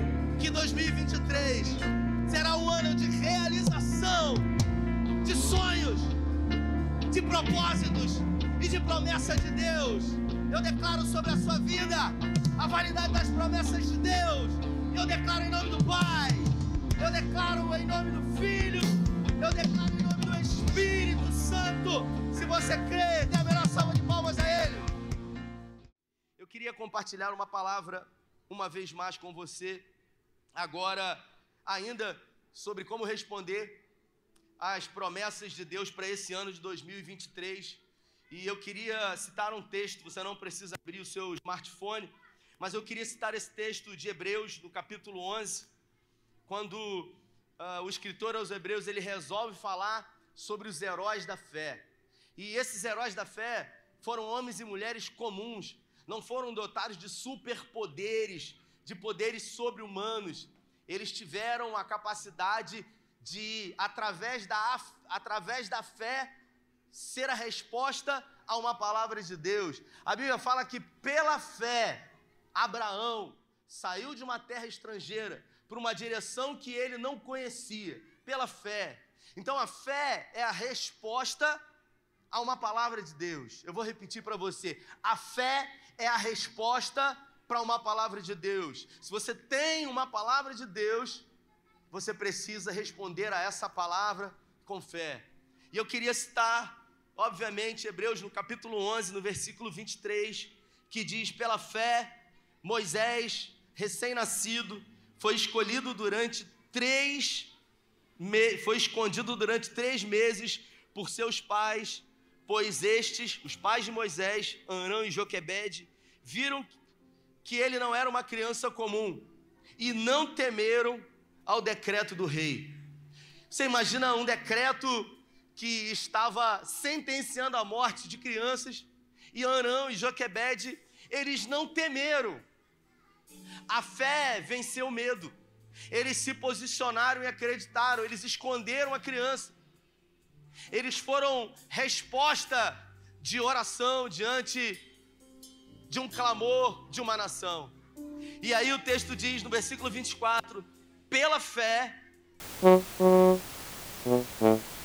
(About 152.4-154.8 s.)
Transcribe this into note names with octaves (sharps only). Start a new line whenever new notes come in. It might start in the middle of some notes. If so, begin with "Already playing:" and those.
F#3
F#3
B2
A2